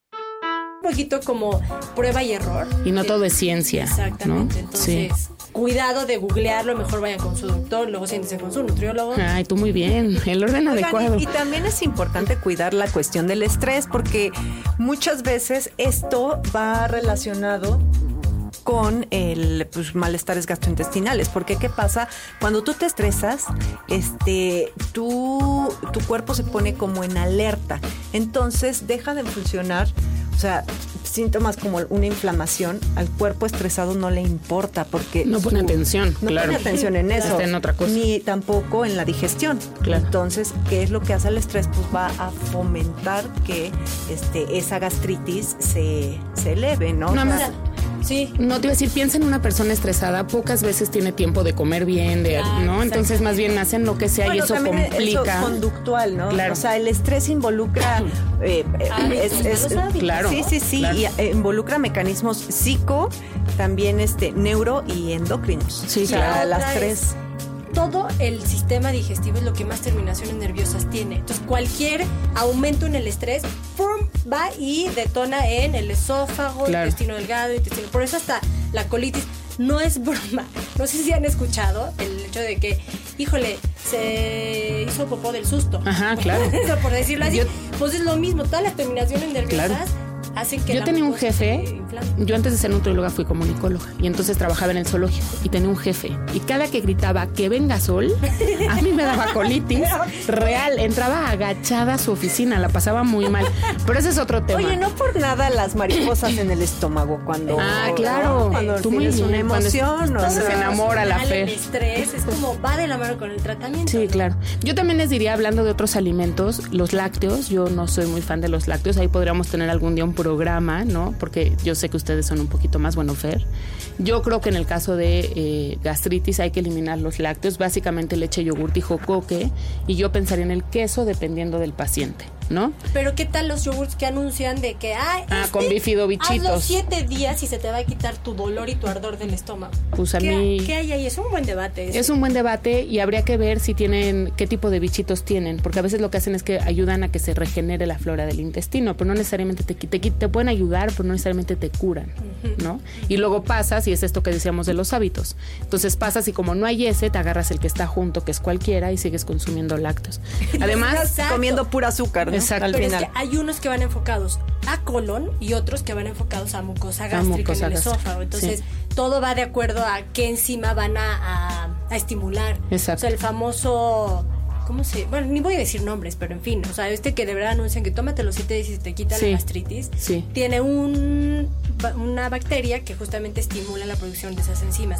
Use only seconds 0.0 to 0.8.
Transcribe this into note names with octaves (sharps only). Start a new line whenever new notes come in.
A4
E4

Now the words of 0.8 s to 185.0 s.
poquito como prueba y error. Y no todo es ciencia. Exactamente. Entonces, cuidado de googlearlo, mejor vayan con su doctor, luego siéntese con su nutriólogo. Ay, tú muy bien, el orden adecuado. Y, y también es importante cuidar la cuestión del estrés porque muchas veces esto va relacionado con el pues, malestares gastrointestinales. Porque qué pasa cuando tú te estresas, este, tú, tu cuerpo se pone como en alerta. Entonces deja de funcionar. O sea, síntomas como una inflamación al cuerpo estresado no le importa porque no pone atención, no claro. pone atención en eso, Está en otra cosa. ni tampoco en la digestión. Claro. Entonces, ¿qué es lo que hace el estrés? Pues va a fomentar que este esa gastritis se, se eleve, ¿no? Nada O más- sea, Sí. No te iba a decir, piensa en una persona estresada, pocas veces tiene tiempo de comer bien, de, Claro, ¿no? Entonces más bien hacen lo que sea y eso también complica. Eso conductual, ¿no? Claro. O sea, el estrés involucra. eh, eh, malos hábitos. Claro. Sí, sí, sí. claro. Y eh, involucra mecanismos psico, también este neuro y endocrinos. Sí, o sea, claro. las tres. es, todo el sistema digestivo es lo que más terminaciones nerviosas tiene. Entonces, cualquier aumento en el estrés, ¡pum! Va y detona en el esófago, Claro. intestino delgado, intestino. Por eso hasta la colitis no es broma. No sé si han escuchado el hecho de que, híjole, se hizo popó del susto. Ajá, claro. Por decirlo así. Yo- pues es lo mismo, todas las terminaciones nerviosas hacen que Yo la tenía un se jefe. Yo antes de ser nutrióloga fui comunicóloga y entonces trabajaba en el zoológico y tenía un jefe y cada que gritaba que venga sol, a mí me daba colitis real, entraba agachada a su oficina, la pasaba muy mal, pero ese es otro tema. Oye, no por nada las mariposas en el estómago cuando. Ah, claro. ¿no? Cuando Tú muy tienes una bien, cuando es- emoción. o cuando se enamora la estrés es como va de la mano con el tratamiento. Sí, claro. Yo también les diría, hablando de otros alimentos, los lácteos. Yo no soy muy fan de los lácteos. Ahí podríamos tener algún día un programa, ¿no? Porque yo sé que ustedes son un poquito más, bueno, Fer. Yo creo que en el caso de eh, gastritis hay que eliminar los lácteos, básicamente leche, yogurt y jocoque. Y yo pensaría en el queso dependiendo del paciente, ¿no? Pero ¿qué tal los yogurts que anuncian de que ay, Ah, este, con bifidobichitos. Hazlo siete días y se te va a quitar tu dolor y tu ardor del estómago. Pues a ¿Qué, mí- ¿Qué hay ahí? Es un buen debate. ese. Es un buen debate y habría que ver si tienen, qué tipo de bichitos tienen, porque a veces lo que hacen es que ayudan a que se regenere la flora del intestino, pero no necesariamente te, te, te pueden ayudar, pero no necesariamente te curan, ¿no? Y luego pasas, y es esto que decíamos de los hábitos. Entonces pasas y como no hay ese, te agarras el que está junto, que es cualquiera, y sigues consumiendo lácteos. Además, comiendo pura azúcar, ¿no? Exacto. Al Pero es final. que hay unos que van enfocados a colon y otros que van enfocados a mucosa gástrica en el gástrica, esófago. Entonces, sí. todo va de acuerdo a qué enzima van a, a- a estimular. Exacto. O sea, el famoso. ¿Cómo se.? Bueno, ni voy a decir nombres, pero en fin. O sea, este que de verdad anuncian que tómate los siete días y te quita Sí. la gastritis. Sí. Tiene un, una bacteria que justamente estimula la producción de esas enzimas.